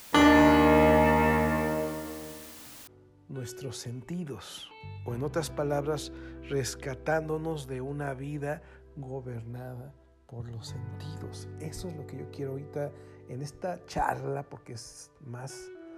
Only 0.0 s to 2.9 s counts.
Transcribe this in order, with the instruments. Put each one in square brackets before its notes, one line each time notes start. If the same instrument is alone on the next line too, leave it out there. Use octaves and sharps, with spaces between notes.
[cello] D#2 [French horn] D#3 [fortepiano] D4